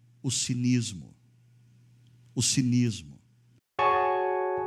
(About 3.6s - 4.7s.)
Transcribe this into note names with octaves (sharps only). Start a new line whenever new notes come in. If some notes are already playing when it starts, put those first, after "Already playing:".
F#4 G#4 C#5 G#5 A5 C#6